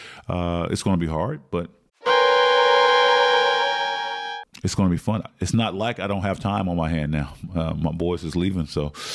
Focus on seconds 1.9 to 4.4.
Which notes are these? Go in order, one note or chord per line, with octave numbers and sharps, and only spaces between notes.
A#4 B4 C#5 G5 G#5 C6